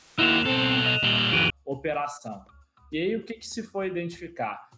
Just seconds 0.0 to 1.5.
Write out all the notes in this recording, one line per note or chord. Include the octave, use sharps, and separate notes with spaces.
A#3 D#4 E4 F#4 F#6 E7 F7
B2 C4 A4
D#5 F7
A#2 G3 E7 F#7 G7
F2 D#3 F#4 G#4 D7 D#7